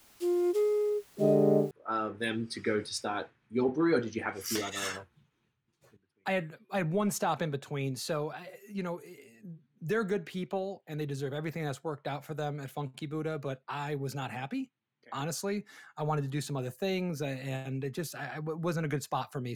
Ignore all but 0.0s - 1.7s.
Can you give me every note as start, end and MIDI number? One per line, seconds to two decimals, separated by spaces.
0.21 0.51 65
0.54 0.97 68
1.19 1.62 50
1.19 1.62 56
1.19 1.62 67
1.19 1.58 75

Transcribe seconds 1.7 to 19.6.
uh, them to go to start your brewery or did you have a few other I had I had one stop in between. So I, you know, they're good people and they deserve everything that's worked out for them at Funky Buddha. But I was not happy. Honestly, I wanted to do some other things, and it just I, it wasn't a good spot for me.